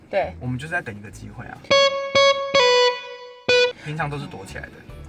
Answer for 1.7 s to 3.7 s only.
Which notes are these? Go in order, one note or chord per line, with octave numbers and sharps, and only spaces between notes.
C#5
C#5
C#5
B4
B4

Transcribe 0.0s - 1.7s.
对，我们就是在等一个机会啊。